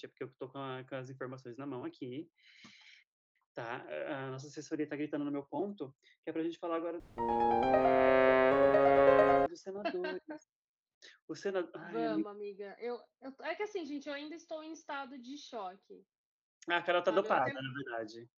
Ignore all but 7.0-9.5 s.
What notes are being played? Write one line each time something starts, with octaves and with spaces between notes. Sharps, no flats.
A#2 A#5
G#5
G#5
G5
C3 G5
D#5
F5
C#5
C5
C#3 C#5
C#5
D#5
F5
C#5
C5
D#5
F5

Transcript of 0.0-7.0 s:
É porque eu estou com, com, as informações na mão aqui. Tá? A nossa assessoria está gritando no meu ponto, que é para a gente falar agora